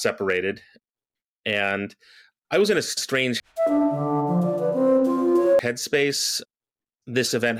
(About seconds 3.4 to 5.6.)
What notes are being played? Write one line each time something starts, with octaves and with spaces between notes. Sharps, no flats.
E5
D4
D3
F3
D5
B4
C4
F4
C#5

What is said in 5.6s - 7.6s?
headspace. This event